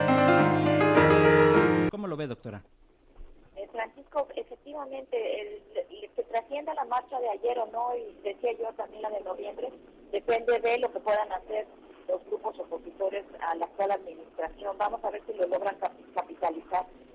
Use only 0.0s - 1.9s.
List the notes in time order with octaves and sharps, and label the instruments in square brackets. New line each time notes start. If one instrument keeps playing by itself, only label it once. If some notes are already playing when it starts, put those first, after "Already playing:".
Already playing: [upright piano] G#2 D#3 D4 C5
C4
D4
F4
G#2 D#3
D4
G#4
F2 D#3 A#4
G#4
A#4
A#4
G#2 F3 A#4